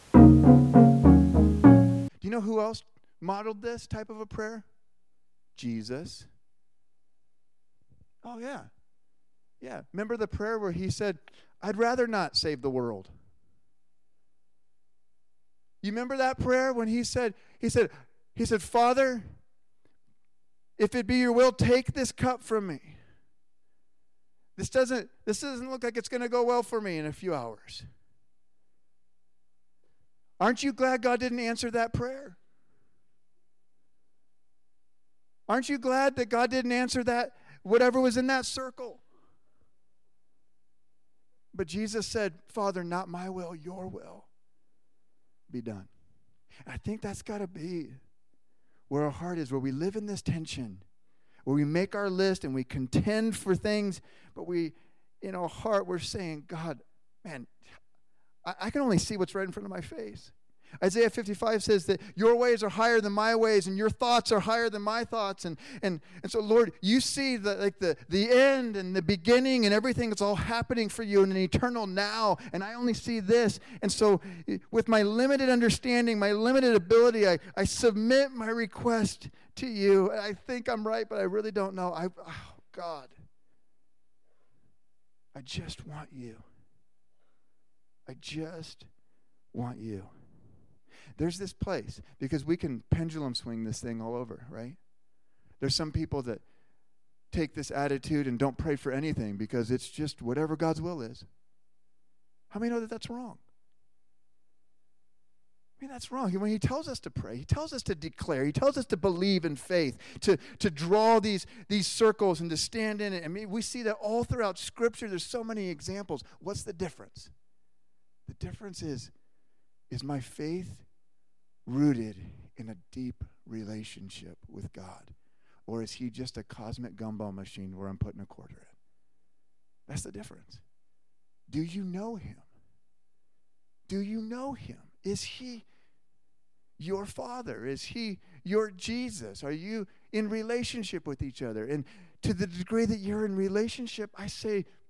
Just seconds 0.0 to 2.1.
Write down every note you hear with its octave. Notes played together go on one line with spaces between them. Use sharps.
D#2 C#3 F3 A#3 D#4
C#3 F3 B3
C#3 F3 A#3
D#2 D#3 F#3 C#4
D#2 D#3 G#3
A#2 F#3 C#4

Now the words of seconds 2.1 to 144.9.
Do you know who else modeled this type of a prayer? Jesus. Oh, yeah. Yeah. Remember the prayer where he said, I'd rather not save the world. You remember that prayer when he said, he said, he said, Father, if it be your will, take this cup from me. This doesn't, this doesn't look like it's going to go well for me in a few hours. Aren't you glad God didn't answer that prayer? Aren't you glad that God didn't answer that, whatever was in that circle? But Jesus said, Father, not my will, your will be done. And I think that's got to be where our heart is, where we live in this tension where we make our list and we contend for things, but we, in our heart, we're saying, God, man, I, I can only see what's right in front of my face. Isaiah 55 says that your ways are higher than my ways and your thoughts are higher than my thoughts. And, and, and so, Lord, you see the, like the, the end and the beginning and everything that's all happening for you in an eternal now. And I only see this. And so, with my limited understanding, my limited ability, I, I submit my request to you. I think I'm right, but I really don't know. I, oh, God, I just want you. I just want you. There's this place because we can pendulum swing this thing all over, right? There's some people that take this attitude and don't pray for anything because it's just whatever God's will is. How many know that that's wrong? I mean, that's wrong. When he tells us to pray, he tells us to declare, he tells us to believe in faith, to, to draw these, these circles and to stand in it. I mean, we see that all throughout Scripture. There's so many examples. What's the difference? The difference is, is my faith rooted in a deep relationship with God? Or is he just a cosmic gumball machine where I'm putting a quarter in? That's the difference. Do you know him? Do you know him? Is he your father? Is he your Jesus? Are you in relationship with each other? And to the degree that you're in relationship, I say,